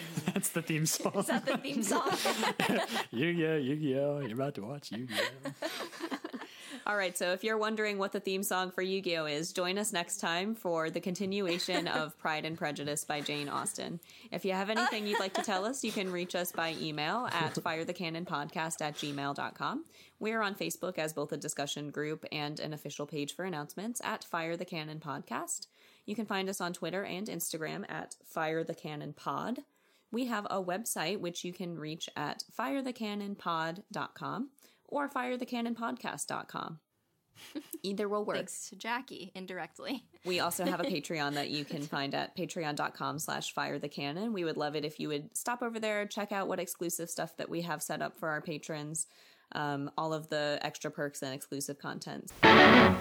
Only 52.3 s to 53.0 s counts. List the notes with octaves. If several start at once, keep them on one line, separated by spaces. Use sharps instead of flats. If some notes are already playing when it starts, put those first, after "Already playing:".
F#2 F#3 A3 E4 A4
D4 F#4
B3